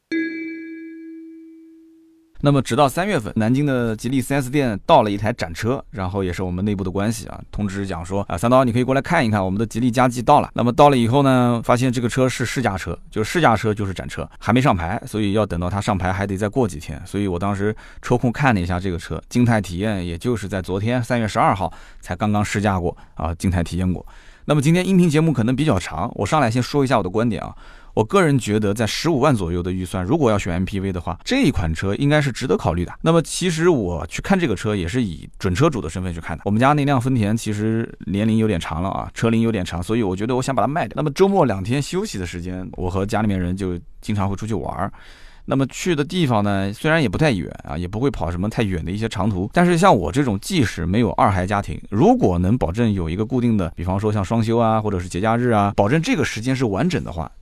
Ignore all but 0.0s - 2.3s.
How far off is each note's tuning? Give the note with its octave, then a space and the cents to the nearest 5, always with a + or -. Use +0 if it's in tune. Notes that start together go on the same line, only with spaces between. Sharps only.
E4 -25